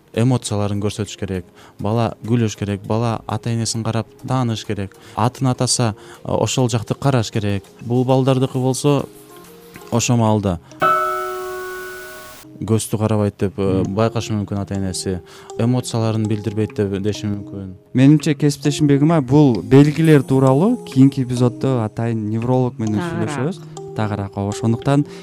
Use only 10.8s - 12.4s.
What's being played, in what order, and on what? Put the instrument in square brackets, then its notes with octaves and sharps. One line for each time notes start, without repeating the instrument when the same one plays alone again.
[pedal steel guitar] F#4 D#5 E6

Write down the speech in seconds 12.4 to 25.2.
көздү карабайт деп э, байкашы мүмкүн ата энеси. Эмоцияларын билдирбейт деп деши мүмкүн. Менимче кесиптешим бегимай бул белгилер тууралуу кийинки эпизоддо атайын невролог менен сүйлөшөбүз тагыраак ошондуктан